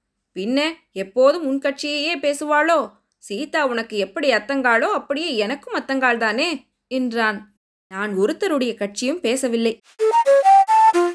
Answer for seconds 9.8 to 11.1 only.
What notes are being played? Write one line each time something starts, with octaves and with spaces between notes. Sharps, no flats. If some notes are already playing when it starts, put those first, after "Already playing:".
A4
A#5
C#5
G5
A5
F4